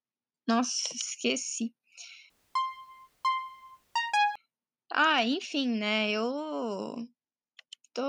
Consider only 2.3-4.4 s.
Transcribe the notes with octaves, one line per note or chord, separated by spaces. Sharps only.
C6
C6
A#5
G#5